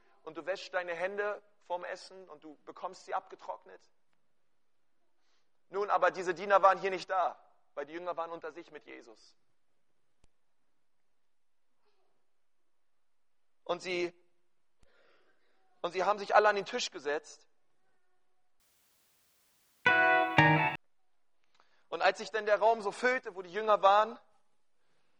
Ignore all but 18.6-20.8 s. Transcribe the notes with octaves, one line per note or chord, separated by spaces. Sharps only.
E4 F#4 B4
D#3 D5 G#5 A#5
E4 F#4 A5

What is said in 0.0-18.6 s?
und du wäschst deine Hände vorm Essen und du bekommst sie abgetrocknet. Nun, aber diese Diener waren hier nicht da, weil die Jünger waren unter sich mit Jesus. Und sie, und sie haben sich alle an den Tisch gesetzt.